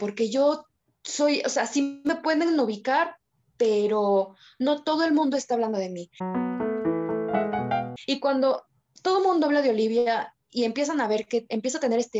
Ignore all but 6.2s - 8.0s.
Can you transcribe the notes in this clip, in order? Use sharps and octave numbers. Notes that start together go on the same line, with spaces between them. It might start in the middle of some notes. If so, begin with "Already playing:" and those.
Already playing: F#3
B3
A3
E3
A3
F5
G#3 E5 F#5
F#5 G#5
B2
F5 G5